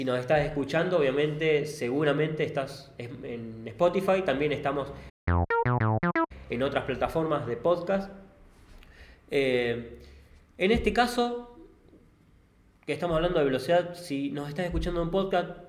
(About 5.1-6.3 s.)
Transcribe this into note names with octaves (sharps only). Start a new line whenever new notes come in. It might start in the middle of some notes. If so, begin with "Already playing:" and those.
F2
A#4
B2
A2
F3
E4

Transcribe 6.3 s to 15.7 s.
en otras plataformas de podcast eh, en este caso, que estamos hablando de velocidad, si nos estás escuchando en podcast,